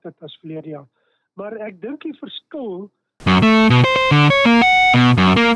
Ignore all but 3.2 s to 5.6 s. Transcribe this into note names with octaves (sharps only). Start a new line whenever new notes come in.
F#2
A3
B2
C5
C5
D3
C#5
A#3
F#5
B2
F#2
A#3